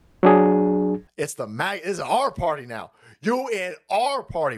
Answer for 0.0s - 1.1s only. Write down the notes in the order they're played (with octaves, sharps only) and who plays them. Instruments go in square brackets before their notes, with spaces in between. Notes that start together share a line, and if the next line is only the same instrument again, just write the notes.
[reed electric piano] F#3 D4 G#4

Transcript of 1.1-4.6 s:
It's the MAGA. This is our party now. You in our party.